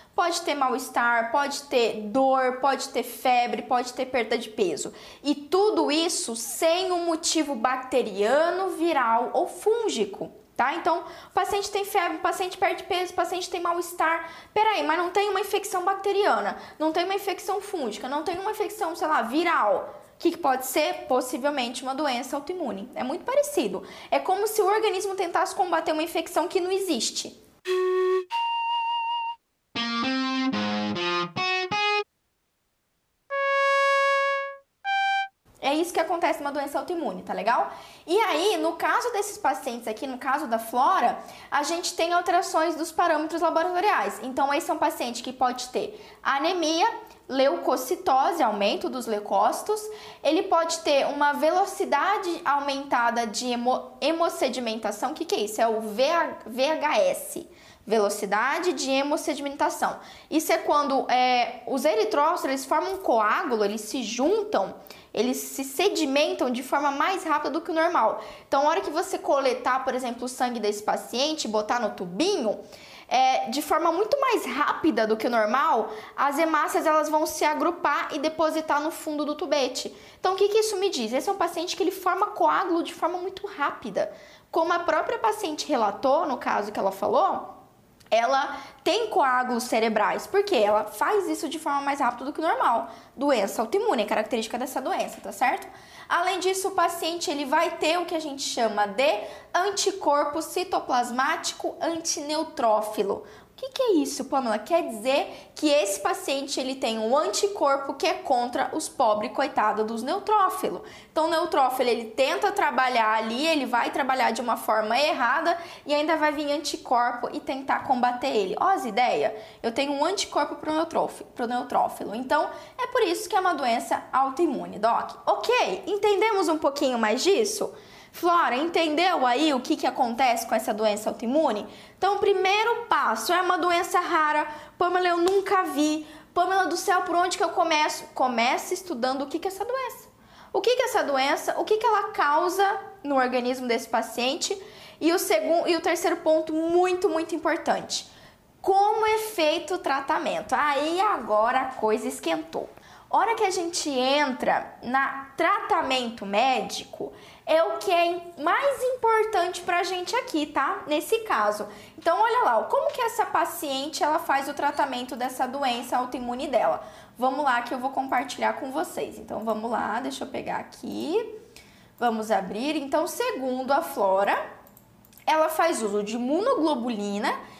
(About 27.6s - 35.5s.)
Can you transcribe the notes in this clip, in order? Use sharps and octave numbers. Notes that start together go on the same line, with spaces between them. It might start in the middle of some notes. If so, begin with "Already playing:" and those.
F#4
A#5
A#3
C4
G#2
F3
F#4
G#4
C#5
G5